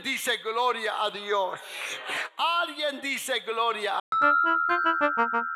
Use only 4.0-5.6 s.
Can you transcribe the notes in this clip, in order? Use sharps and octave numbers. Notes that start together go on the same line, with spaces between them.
E6
D4 F6
E4
F4 G6
E4
D4
A#3
A#3